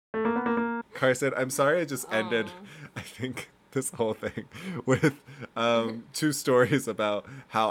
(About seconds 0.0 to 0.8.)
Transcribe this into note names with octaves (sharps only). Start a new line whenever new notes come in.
A3
A#3
B3
A#3
A#3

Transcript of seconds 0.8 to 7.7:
Carson, I'm sorry I just ended, I think, this whole thing with um, two stories about how